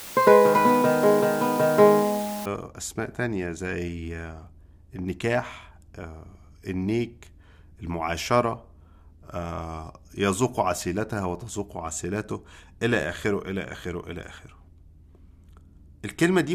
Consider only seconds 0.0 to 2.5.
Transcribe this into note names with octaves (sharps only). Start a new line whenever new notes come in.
C5
G#3 B4
D#3
B4
B3
D#3
G#3
D#3
B3
D#3
G#3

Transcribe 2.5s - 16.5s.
أسماء تانية زي النكاح النيك المعاشرة يذوق عسيلتها وتذوق عسيلته إلى آخره إلى آخره إلى آخره. الكلمة دي